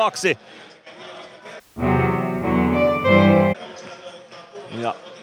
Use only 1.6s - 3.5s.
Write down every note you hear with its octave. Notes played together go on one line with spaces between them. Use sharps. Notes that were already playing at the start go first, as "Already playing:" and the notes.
E2 C3 F#3
E2 D3 F#3
D5
G2 E3 G3 C5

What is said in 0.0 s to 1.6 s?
3-2.